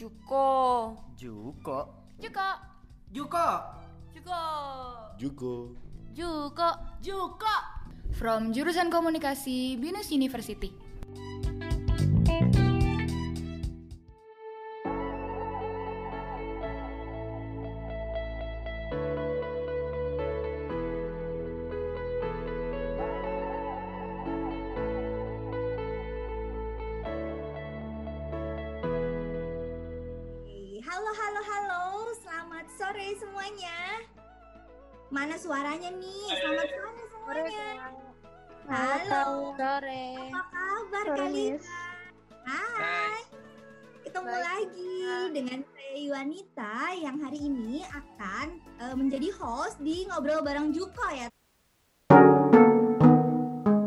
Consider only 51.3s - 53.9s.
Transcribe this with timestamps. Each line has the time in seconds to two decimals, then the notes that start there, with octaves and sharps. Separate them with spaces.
52.10 D3 F#3 C#4 F#4 G#4 A#4
52.53 A#3 B3 A4
53.01 D#3 B3
53.66 G#3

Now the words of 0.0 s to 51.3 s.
Juko. Juko. Juko. Juko. Juko. Juko. Juko. Juko. From jurusan komunikasi Binus University. Mana suaranya nih? Selamat sore semuanya. Halo. sore. Apa kabar Sore, kalian? Hai. Ketemu Baik, lagi dengan saya Iwanita yang hari ini akan eh, menjadi host di Ngobrol Bareng Juko ya